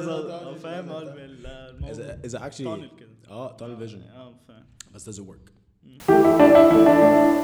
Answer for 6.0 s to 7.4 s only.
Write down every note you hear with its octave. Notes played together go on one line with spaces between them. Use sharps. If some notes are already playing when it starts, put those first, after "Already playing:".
E3 A3 G4
E4
A2 D4
E4
E3 A3 E4
D4
A2